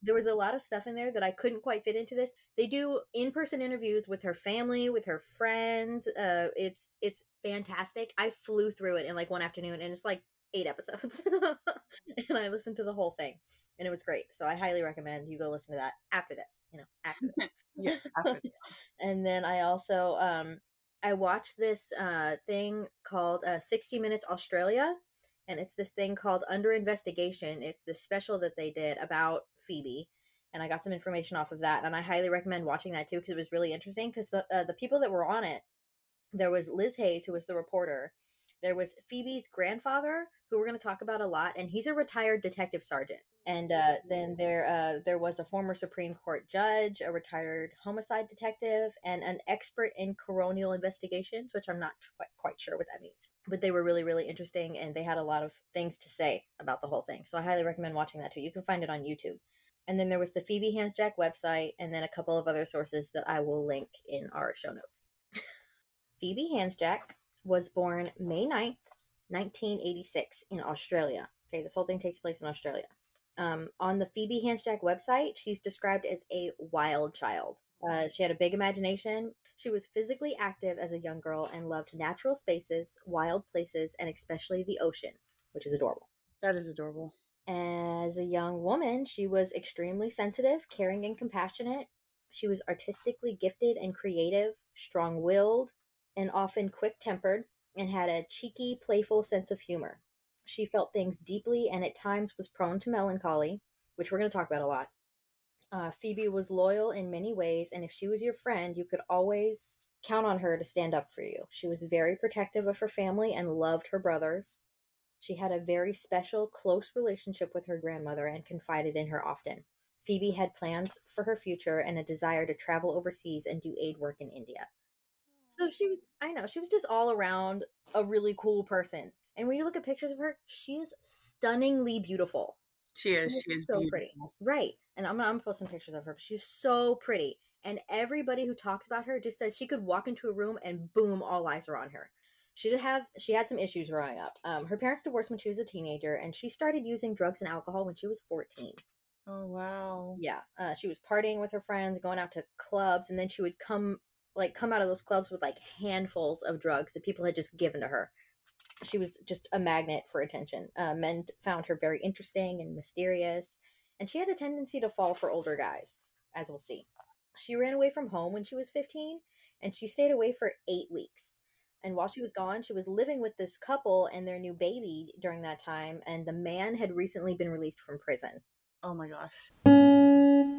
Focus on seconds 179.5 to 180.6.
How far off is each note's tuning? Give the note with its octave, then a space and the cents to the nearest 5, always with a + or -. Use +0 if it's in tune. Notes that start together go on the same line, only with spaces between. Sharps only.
C#4 +25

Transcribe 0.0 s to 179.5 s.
There was a lot of stuff in there that I couldn't quite fit into this. They do in person interviews with her family, with her friends. Uh, it's it's fantastic. I flew through it in like one afternoon, and it's like eight episodes and i listened to the whole thing and it was great so i highly recommend you go listen to that after this you know after this yes after this. and then i also um i watched this uh thing called uh 60 minutes australia and it's this thing called under investigation. It's this special that they did about phoebe. And i got some information off of that. And i highly recommend watching that too because it was really interesting. Because the, uh, the people that were on it there was liz hayes who was the reporter. There was Phoebe's grandfather, who we're going to talk about a lot, and he's a retired detective sergeant. And uh, then there, uh, there was a former Supreme Court judge, a retired homicide detective, and an expert in coronial investigations, which I'm not quite, quite sure what that means. But they were really, really interesting, and they had a lot of things to say about the whole thing. So I highly recommend watching that too. You can find it on YouTube. And then there was the Phoebe Handsjuk website, and then a couple of other sources that I will link in our show notes. Phoebe Handsjuk was born May 9th, 1986, in Australia. Okay, this whole thing takes place in Australia. Um, on the Phoebe Handsjuk website, she's described as a wild child. Uh, she had a big imagination. She was physically active as a young girl and loved natural spaces, wild places, and especially the ocean, which is adorable. That is adorable. As a young woman, she was extremely sensitive, caring, and compassionate. She was artistically gifted and creative, strong willed, and often quick tempered, and had a cheeky, playful sense of humor. She felt things deeply and at times was prone to melancholy, which we're going to talk about a lot. Uh, Phoebe was loyal in many ways, and if she was your friend, you could always count on her to stand up for you. She was very protective of her family and loved her brothers. She had a very special, close relationship with her grandmother and confided in her often. Phoebe had plans for her future and a desire to travel overseas and do aid work in India. So she was, I know, she was just all around a really cool person. And when you look at pictures of her, she is stunningly beautiful. She is. She, is, so beautiful. pretty. Right. And I'm, I'm going to post some pictures of her. But she's so pretty. And everybody who talks about her just says she could walk into a room and boom, all eyes are on her. She did have she had some issues growing up. Um, her parents divorced when she was a teenager, and she started using drugs and alcohol when she was 14. Oh wow! Yeah, uh, she was partying with her friends, going out to clubs, and then she would come like come out of those clubs with like handfuls of drugs that people had just given to her. She was just a magnet for attention. Uh, men found her very interesting and mysterious, and she had a tendency to fall for older guys, as we'll see. She ran away from home when she was 15, and she stayed away for eight weeks. And while she was gone, she was living with this couple and their new baby during that time, and the man had recently been released from prison. Oh my gosh.